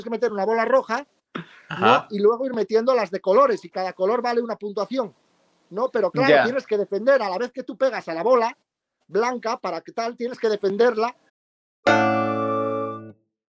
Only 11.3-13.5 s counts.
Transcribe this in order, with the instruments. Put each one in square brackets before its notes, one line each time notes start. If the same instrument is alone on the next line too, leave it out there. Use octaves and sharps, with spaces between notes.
[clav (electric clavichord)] A2 F5 [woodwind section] C#4 A4 D6 [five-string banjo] D4 F#5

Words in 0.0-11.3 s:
que meter una bola roja y luego ir metiendo las de colores y cada color vale una puntuación. ¿no? Pero claro, tienes que defender a la vez que tú pegas a la bola blanca, para que tal, tienes que defenderla